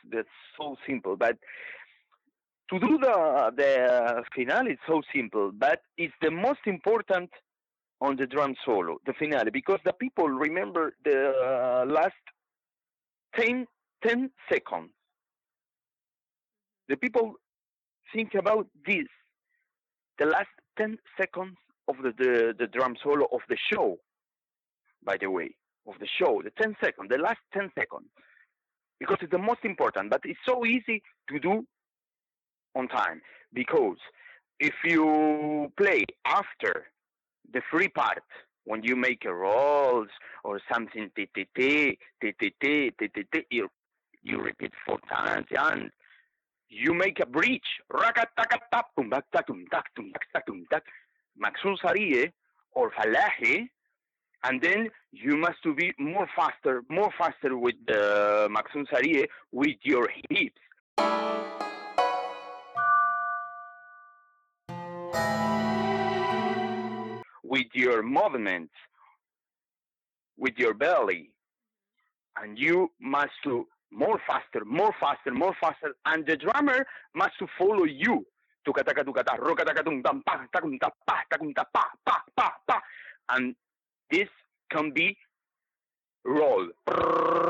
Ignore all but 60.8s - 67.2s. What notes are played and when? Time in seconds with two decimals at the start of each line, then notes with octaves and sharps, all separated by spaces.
60.98 G3 A3 D4 E4 G#4
61.61 G#4
61.98 B4 C#5 F#5
62.75 F5 D6 F#6
64.69 F3
65.13 D2 A2 E3 F#4 G4 D#5 G#5 B5
66.30 A#2 A3